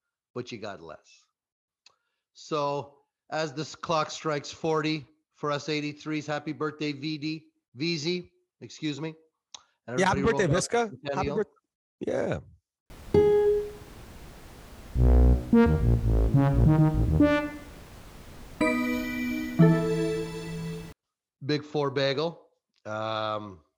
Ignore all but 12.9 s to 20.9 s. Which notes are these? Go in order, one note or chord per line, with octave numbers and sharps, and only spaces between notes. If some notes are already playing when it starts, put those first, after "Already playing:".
G#4
B1
A#3
D#2
A#1
A1
C#3
A#1
D#3
D#3
A1
D#2
D4
B3 D#4 B6 D7
E3 E4 A4